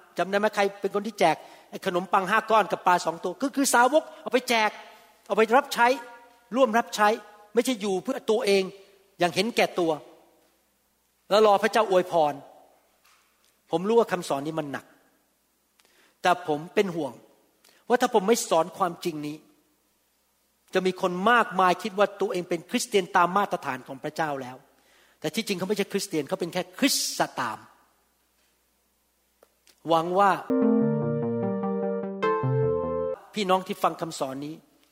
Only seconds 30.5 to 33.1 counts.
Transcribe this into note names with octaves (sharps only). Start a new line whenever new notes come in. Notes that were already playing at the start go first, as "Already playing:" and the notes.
Already playing: C4 A#4 D5
A3
D3
A#2
A#2
G3
G3
G3
G3
E3 A4 C5
C3
E2
E2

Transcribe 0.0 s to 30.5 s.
จำได้ไหมใครเป็นคนที่แจกขนมปังห้าก้อนกับปลาสองตัวก็คือสาวกเอาไปแจกเอาไปรับใช้ร่วมรับใช้ไม่ใช่อยู่เพื่อตัวเองอย่างเห็นแก่ตัวแล้วรอพระเจ้าอวยพรผมรู้ว่าคำสอนนี้มันหนักแต่ผมเป็นห่วงว่าถ้าผมไม่สอนความจริงนี้จะมีคนมากมายคิดว่าตัวเองเป็นคริสเตียนตามมาตรฐานของพระเจ้าแล้วแต่ที่จริงเขาไม่ใช่คริสเตียนเขาเป็นแค่คริสตตามหวังว่า